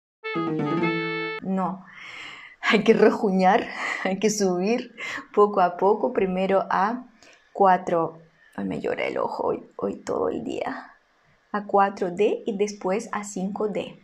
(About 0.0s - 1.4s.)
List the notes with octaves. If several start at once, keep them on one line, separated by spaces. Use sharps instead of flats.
A4
E3 G#4
D#3
D3
E3 G#4
F3
E3 A4